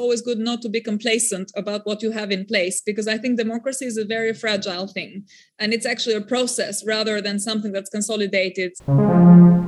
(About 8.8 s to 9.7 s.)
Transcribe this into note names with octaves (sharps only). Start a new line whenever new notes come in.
C#3
G#3
F3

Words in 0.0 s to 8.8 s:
always good not to be complacent about what you have in place because I think democracy is a very fragile thing, and it's actually a process rather than something that's consolidated